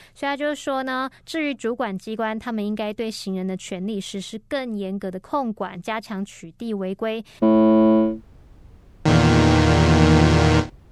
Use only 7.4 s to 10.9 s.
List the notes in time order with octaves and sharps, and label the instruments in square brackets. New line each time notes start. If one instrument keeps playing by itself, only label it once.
[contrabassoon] A2
[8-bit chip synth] E2 A#2 D#3